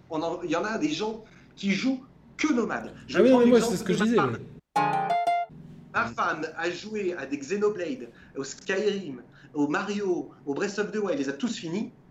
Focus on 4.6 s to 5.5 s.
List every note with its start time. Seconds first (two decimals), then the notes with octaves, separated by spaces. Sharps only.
4.76 D3 F3 G#3 G#5
4.93 G5
5.10 F5
5.27 F5